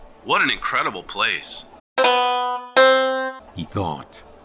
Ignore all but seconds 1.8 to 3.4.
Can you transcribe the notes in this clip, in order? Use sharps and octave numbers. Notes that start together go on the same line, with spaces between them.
C4
B3
C4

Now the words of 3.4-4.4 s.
He thought,